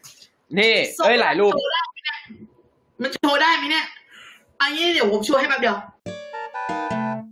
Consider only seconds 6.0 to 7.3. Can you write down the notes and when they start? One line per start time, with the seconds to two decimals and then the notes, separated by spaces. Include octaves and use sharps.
6.06 C#5 D5
6.33 A#4 A5 A#5
6.54 B4 G5 A5
6.69 D#4 A#4 F5
6.90 C3 A3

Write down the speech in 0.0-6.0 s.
นี่เอ้ยหลายรูปโชว์ได้ไหมเนี่ยมันโชว์ได้ไหมเนี่ยอันนี้เดี๋ยวผมโชว์ให้แป๊บเดียว